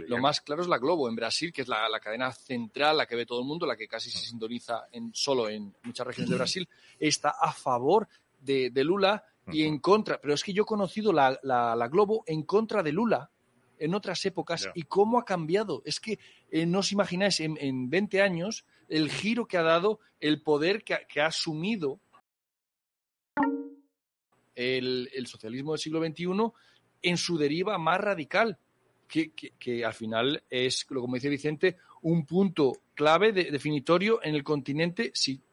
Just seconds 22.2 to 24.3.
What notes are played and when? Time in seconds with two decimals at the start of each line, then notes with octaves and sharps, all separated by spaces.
23.37 D4
23.40 C#4
23.43 A#4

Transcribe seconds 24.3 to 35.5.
el, socialismo del siglo XXI en su deriva más radical, que, al final es, como dice Vicente, un punto clave definitorio en el continente si